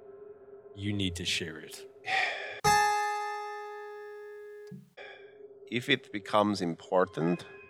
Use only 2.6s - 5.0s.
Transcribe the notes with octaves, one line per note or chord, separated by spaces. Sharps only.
G#4 A5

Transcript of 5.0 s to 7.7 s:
If it becomes important,